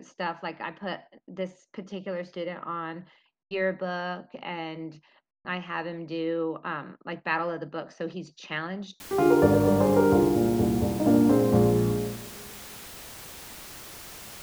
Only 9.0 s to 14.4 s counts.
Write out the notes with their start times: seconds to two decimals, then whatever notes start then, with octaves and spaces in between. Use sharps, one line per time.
9.11 G4
9.18 D3 F4 G#4
9.30 G4 A#4
9.42 G#1 A#4 D5
9.53 A#4 D5
9.65 G2 A#4 D5
9.76 D5
9.80 G#4 C5
9.89 D3
9.96 G4 A#4
10.12 C2 F4 G#4
10.36 A#2
10.59 C2
10.82 C2
11.00 D#4
11.06 A#2 A#3 D4
11.29 A#2 G#3 C4
11.52 A#1 G#3